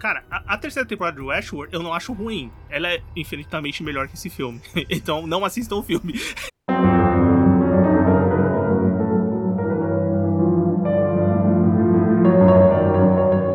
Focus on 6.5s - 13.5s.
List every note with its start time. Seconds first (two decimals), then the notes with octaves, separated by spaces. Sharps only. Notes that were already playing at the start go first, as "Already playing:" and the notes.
6.68 F#3 C4
6.84 F2
6.99 F2
7.14 D3
7.31 F#3
7.45 F2
7.61 F#3 C#4
7.72 D4
7.76 F#2
7.84 D#4
7.92 F#2 A4
8.07 C#3 A#4
8.23 F#3
8.31 B4
8.39 F#2
8.53 A2 A#4
8.70 F#3
8.84 A2
9.00 F#3 A4
9.15 A2
9.32 F#3
9.47 G2
9.58 A#4
9.62 E3
9.70 B4
9.77 G2 C#5
9.92 E3
10.08 G2
10.24 E3
10.39 F3
10.54 G2
10.70 G2
10.85 D3 D5
11.01 F3
11.17 G2
11.32 A2
11.47 F3
11.63 A2
11.78 F3
11.94 A2
12.09 F3
12.24 F#3 C#5
12.41 F#2
12.48 C#5
12.55 F#2
12.71 D#3 D5
12.87 F#3
12.94 C#5
13.01 F#2
13.18 F#3 C#5
13.32 C#5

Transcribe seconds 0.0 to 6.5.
Cara, a, a terceira temporada de Westworld eu não acho ruim. Ela é infinitamente melhor que esse filme. então não assistam o filme